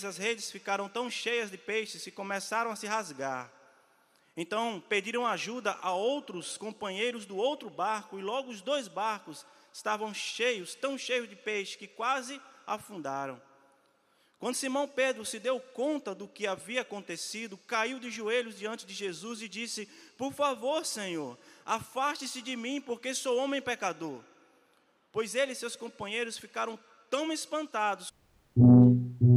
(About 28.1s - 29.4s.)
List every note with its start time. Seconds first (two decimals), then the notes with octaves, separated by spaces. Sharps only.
28.56 B2 G3 B3
29.21 B2